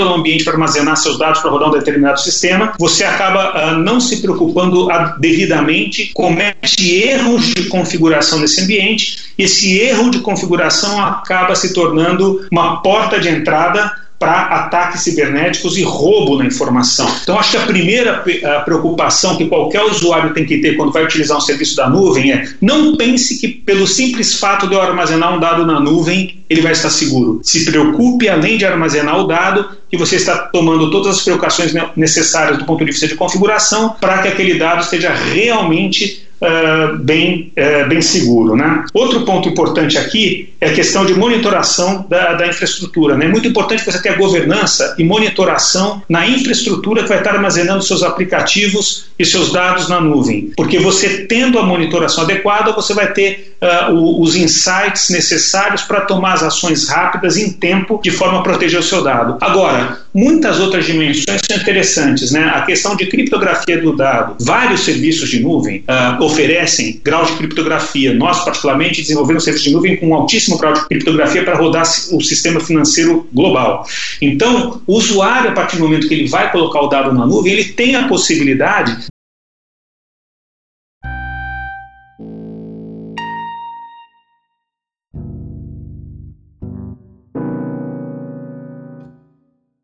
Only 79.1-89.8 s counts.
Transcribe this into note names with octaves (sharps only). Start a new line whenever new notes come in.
B1 G5
A1
A#5
G1 D2 G2 A#2
D2 G2 B2
C3 D#3 F#3 B3 C#4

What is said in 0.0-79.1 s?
um ambiente para armazenar seus dados para rodar um determinado sistema, você acaba uh, não se preocupando devidamente, comete erros de configuração nesse ambiente, esse erro de configuração acaba se tornando uma porta de entrada para ataques cibernéticos e roubo na informação. Então, acho que a primeira preocupação que qualquer usuário tem que ter quando vai utilizar um serviço da nuvem é não pense que, pelo simples fato de eu armazenar um dado na nuvem, ele vai estar seguro. Se preocupe, além de armazenar o dado, que você está tomando todas as precauções necessárias do ponto de vista de configuração para que aquele dado esteja realmente Uh, bem, uh, bem seguro. Né? Outro ponto importante aqui é a questão de monitoração da, da infraestrutura. É né? muito importante você tenha governança e monitoração na infraestrutura que vai estar armazenando seus aplicativos e seus dados na nuvem. Porque você tendo a monitoração adequada, você vai ter uh, os insights necessários para tomar as ações rápidas em tempo, de forma a proteger o seu dado. Agora, muitas outras dimensões são interessantes. Né? A questão de criptografia do dado. Vários serviços de nuvem uh, oferecem grau de criptografia. Nós, particularmente, desenvolvemos serviços de nuvem com um altíssimo grau de criptografia para rodar o sistema financeiro global. Então, o usuário, a partir do momento que ele vai colocar o dado na nuvem, ele tem a possibilidade